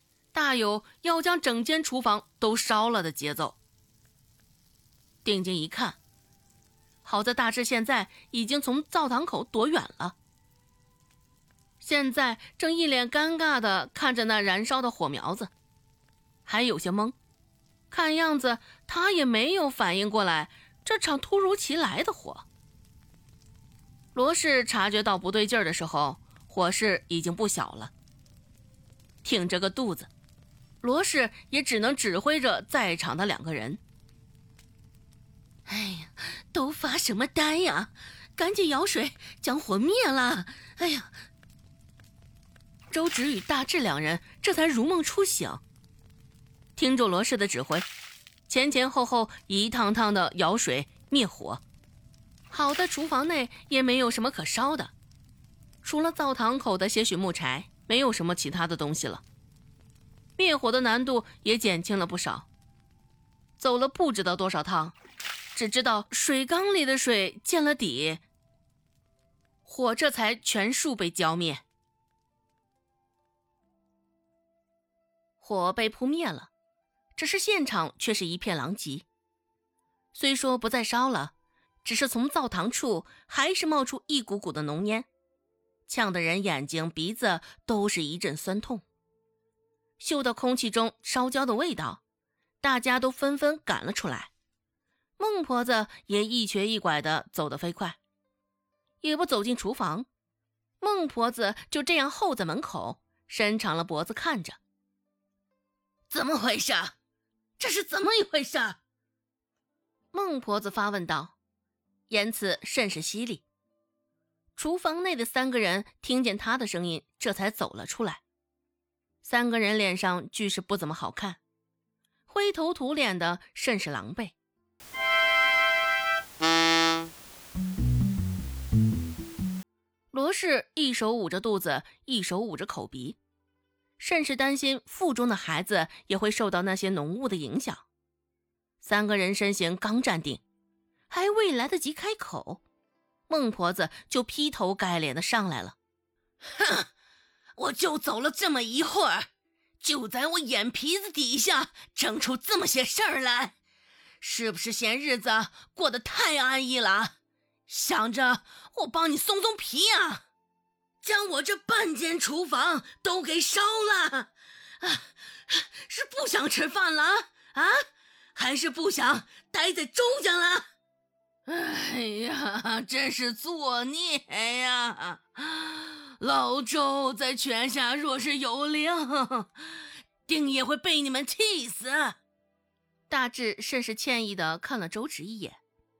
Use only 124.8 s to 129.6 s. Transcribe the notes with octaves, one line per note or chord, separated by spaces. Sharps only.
E5 G5 C6
E3
F#3
B1
G3
F#2
C2
A2
E2
E4
F#3